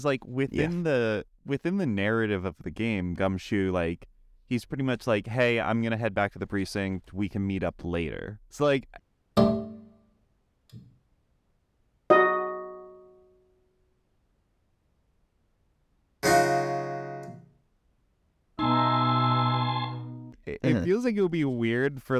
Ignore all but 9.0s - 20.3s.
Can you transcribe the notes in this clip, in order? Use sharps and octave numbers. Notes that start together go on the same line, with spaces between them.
G2 D3 A3 D4 G4 C6
F#4 D#5
C#3 F#3 D#4 F4 F#4
B2 B3 D#4 E5 G#5 A5 C6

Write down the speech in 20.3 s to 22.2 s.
it, it Mhm. feels like it would be weird for